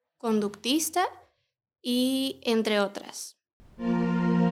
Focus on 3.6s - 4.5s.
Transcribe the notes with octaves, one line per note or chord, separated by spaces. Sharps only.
F3 A#3 F4 A#4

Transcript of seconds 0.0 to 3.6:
conductista y entre otras.